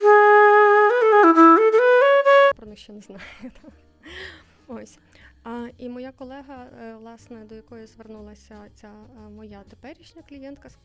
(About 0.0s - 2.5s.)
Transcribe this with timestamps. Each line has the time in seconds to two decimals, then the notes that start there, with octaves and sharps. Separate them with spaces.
0.02 G#4
0.90 B4
1.02 A4
1.12 G#4
1.24 E4
1.35 E4
1.57 A4
1.72 A4
1.79 B4
2.02 C#5
2.24 C#5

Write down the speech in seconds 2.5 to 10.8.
про них ще не знаю. Ось. А, І моя колега, е, власне, до якої звернулася ця е, моя теперішня клієнтка,